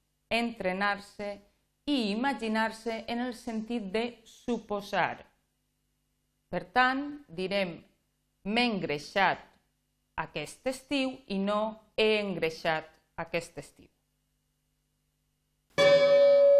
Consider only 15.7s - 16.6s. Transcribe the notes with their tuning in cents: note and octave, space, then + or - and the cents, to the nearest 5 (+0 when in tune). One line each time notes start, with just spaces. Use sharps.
C4 -45 C#5 +30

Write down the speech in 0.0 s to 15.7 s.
entrenar-se i imaginar-se en el sentit de suposar. Per tant, direm m'he engreixat aquest estiu i no he engreixat aquest estiu.